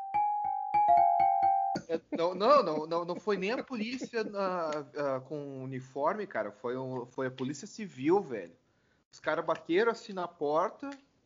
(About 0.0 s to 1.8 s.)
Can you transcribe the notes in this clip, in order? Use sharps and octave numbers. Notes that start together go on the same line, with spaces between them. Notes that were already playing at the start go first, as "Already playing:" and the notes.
Already playing: G5
G#5
G5
G#5
F5
G5
G5
G5